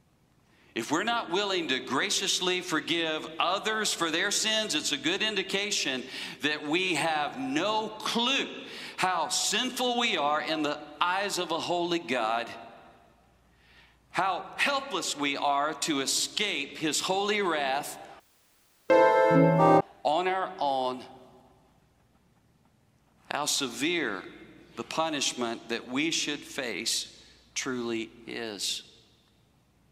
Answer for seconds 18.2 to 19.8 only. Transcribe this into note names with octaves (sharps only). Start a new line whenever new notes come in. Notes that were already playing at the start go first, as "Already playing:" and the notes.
E4 A4 B4 C5
E3 C#4
A#2 D#4 G4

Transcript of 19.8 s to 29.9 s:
on our own, how severe the punishment that we should face truly is.